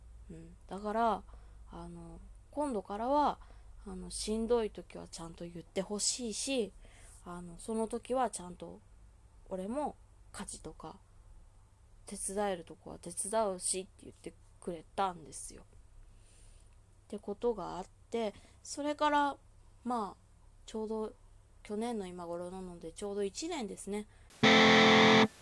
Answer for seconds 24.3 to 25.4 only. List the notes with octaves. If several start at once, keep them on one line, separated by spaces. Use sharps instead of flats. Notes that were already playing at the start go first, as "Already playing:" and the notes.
A3 C4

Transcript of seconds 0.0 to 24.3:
うん、だからあの今度からはあのしんどい時はちゃんと言ってほしいしあのその時はちゃんと俺も家事とか手伝えるとこは手伝うしって言ってくれたんですよ。ってことがあってそれからまあちょうど 去年の今頃なのでちょうど1年ですね。